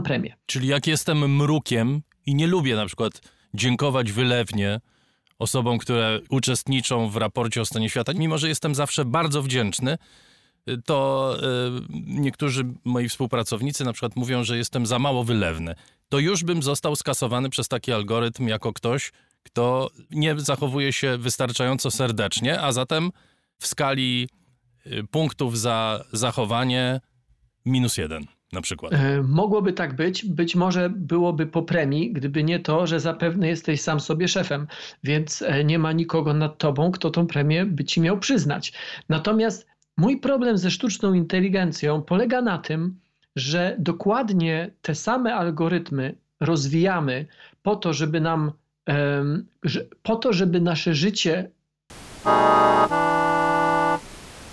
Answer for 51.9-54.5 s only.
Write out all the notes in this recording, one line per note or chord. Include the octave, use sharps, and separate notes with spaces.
B2 G3 A3 D#4 G#4
E3 D4